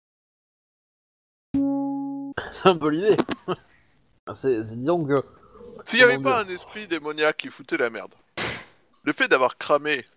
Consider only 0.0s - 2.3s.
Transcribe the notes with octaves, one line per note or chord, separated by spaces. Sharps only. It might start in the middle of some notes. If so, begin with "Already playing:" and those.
C#4